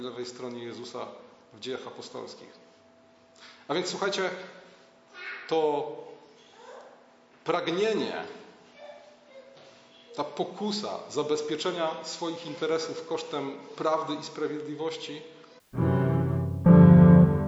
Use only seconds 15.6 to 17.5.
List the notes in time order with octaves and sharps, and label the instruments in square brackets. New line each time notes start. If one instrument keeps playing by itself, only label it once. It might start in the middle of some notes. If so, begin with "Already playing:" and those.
[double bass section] F#2 C3 E3
[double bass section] E2 G2 D3 [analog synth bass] F3